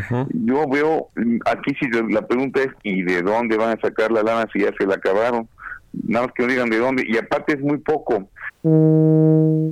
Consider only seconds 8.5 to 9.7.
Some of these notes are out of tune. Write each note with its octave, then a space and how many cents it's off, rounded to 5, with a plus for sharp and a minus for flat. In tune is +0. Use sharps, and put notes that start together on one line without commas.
D#3 +20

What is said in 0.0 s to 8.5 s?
Yo veo aquí si la pregunta es ¿y de dónde van a sacar la lana si ya se la acabaron? Nada más que no digan de dónde y aparte es muy poco.